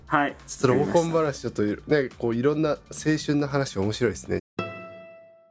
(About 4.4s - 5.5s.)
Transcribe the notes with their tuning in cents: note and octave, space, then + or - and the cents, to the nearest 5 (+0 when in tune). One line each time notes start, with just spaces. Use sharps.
E5 +5